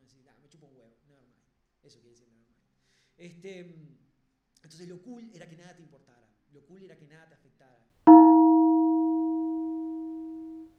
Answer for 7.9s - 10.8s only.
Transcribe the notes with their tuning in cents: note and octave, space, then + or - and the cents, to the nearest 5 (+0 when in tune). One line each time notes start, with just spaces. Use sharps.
E4 -45 F5 +0 A#5 +35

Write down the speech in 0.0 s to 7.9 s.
Decir, ah, me chupa un huevo, Nevermind. Eso quiere decir Nevermind. Este, entonces lo cool era que nada te importara, lo cool era que nada te afectara,